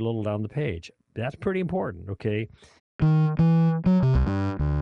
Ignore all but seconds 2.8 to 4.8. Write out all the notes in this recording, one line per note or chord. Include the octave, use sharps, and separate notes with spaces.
D#3
E3
F#3
C3
C2
G2
D2